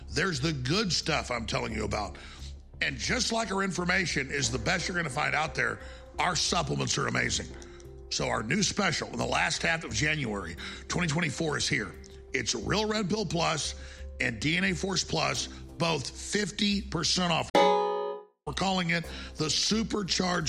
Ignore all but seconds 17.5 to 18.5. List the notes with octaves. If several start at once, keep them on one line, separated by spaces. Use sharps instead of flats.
F#3 B3 G#4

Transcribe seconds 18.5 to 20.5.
We're calling it the Supercharged